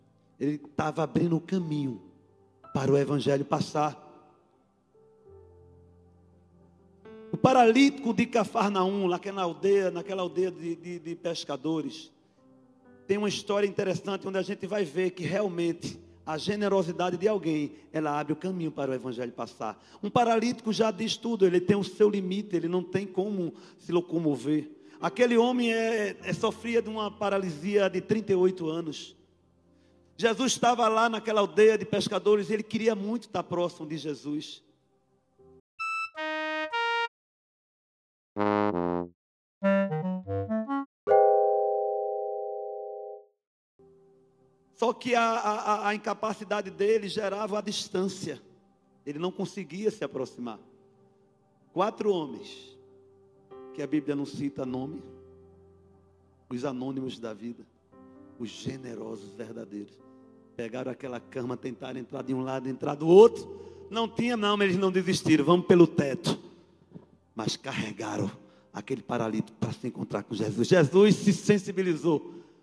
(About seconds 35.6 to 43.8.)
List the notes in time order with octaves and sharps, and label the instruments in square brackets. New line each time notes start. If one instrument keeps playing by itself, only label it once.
[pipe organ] E6
D#4
A#4
[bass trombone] G#2
F2
[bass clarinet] G3
D#3
F#3
G2
A3
C#4
[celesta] G#4 B4 C5 D#5 G5